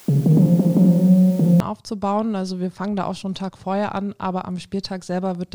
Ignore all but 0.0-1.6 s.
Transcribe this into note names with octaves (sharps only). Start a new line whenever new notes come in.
C#3
D#3
F#3
F3
F3
F#3
F3
F#3
D#3
F3